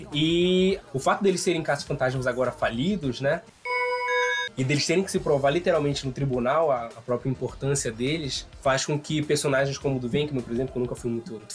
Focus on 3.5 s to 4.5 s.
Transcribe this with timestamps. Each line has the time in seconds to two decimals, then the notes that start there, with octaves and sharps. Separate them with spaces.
3.65 B4 B5 C#7
4.08 G#6
4.22 G6 G#6